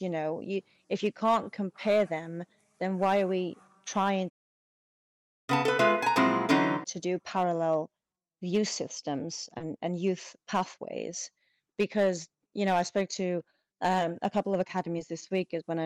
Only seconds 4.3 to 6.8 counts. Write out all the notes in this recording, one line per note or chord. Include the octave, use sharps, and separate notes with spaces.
C#3 B3 A5
A4 B4
G#3 F4 B4 E5
G#5 A#5
A#2 F3 F#3 G#3 C4 E4
D3 E3 F#3 C#4 D#4